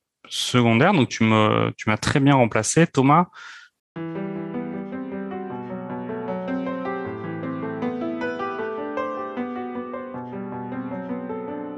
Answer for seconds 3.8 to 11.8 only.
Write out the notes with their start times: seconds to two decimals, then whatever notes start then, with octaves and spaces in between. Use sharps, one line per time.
3.96 E3
4.15 G3
4.36 E3
4.54 B3
4.73 G3
4.92 C4
5.12 G3
5.31 F#4
5.50 B2
5.70 F#3
5.90 B2
6.09 A3
6.28 F#3
6.48 C4
6.66 C5
6.85 G4
7.05 A2
7.24 E3
7.43 C4
7.62 A3
7.82 B3
8.01 E4
8.21 B4
8.39 G4
8.59 A3
8.78 D4
8.97 C5
9.17 G4
9.37 B3
9.56 F#4
9.75 B3
9.93 C5
10.14 B2
10.32 G3
10.52 B2
10.72 C4
10.91 F#3
11.09 B3
11.29 A4
11.48 D4